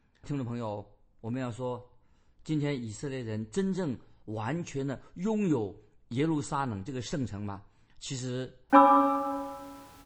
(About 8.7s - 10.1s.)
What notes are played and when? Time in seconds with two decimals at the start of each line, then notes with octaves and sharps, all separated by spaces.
8.73 C#4 C#5 G#5 B5 D6 E6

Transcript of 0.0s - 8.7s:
听众朋友，我们要说，今天以色列人真正完全的拥有耶路撒冷这个圣城吗？其实，